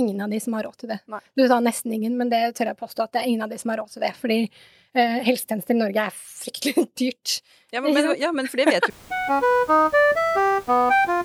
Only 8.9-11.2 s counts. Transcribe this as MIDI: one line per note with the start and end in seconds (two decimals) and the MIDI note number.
9.11 9.28 78
9.28 9.39 61
9.42 9.62 71
9.68 9.87 63
9.93 10.11 74
10.16 10.36 76
10.36 10.58 67
10.68 10.89 59
10.90 11.04 79
11.07 11.21 65